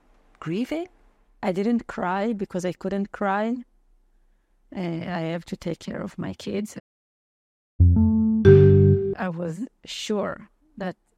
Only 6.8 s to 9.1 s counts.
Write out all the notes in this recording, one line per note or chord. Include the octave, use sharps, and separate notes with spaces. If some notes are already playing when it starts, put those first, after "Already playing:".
F2
A3
G2 D3 G4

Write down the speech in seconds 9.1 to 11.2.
I was sure that